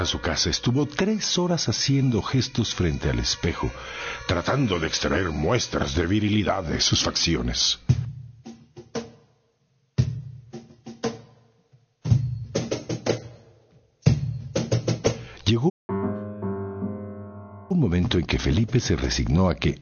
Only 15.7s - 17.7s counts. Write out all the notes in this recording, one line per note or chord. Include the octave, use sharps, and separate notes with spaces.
G2
G#2
G2
G#2